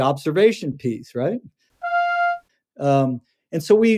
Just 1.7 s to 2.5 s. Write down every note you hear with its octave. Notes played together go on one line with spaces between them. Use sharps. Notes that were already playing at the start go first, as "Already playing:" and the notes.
F5